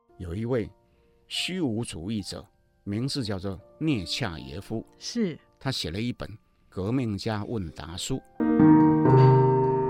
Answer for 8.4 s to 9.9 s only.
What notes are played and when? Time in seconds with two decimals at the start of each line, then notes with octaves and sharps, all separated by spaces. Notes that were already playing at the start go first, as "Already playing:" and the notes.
Already playing: A#3 D#4
8.59 D#3
9.05 C3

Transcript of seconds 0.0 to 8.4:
有一位虚无主义者，名字叫做涅恰耶夫，是他写了一本《革命家问答书》，